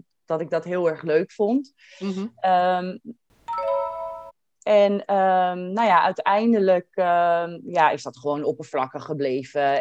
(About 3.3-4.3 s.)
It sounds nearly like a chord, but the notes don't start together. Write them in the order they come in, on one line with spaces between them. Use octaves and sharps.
A#5 E6 C#5 E5 B5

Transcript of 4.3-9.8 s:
en ehm, nou ja, uiteindelijk ehm, ja, is dat gewoon oppervlakkig gebleven.